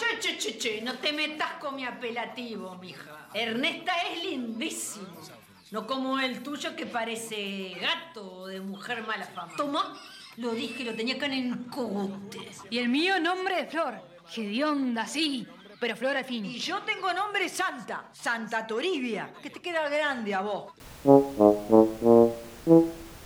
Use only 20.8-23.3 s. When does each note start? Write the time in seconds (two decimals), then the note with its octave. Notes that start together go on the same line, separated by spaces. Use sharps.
21.07 C#3
21.39 G#2
21.71 A2
22.03 A#2
22.67 E3